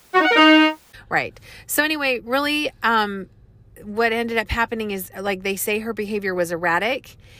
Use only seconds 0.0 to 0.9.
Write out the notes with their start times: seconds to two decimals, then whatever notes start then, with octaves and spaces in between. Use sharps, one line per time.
0.15 F#4
0.20 D#4
0.25 F#5
0.31 A#4
0.36 D#4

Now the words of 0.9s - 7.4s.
Right. So anyway, really, um, what ended up happening is like they say her behavior was erratic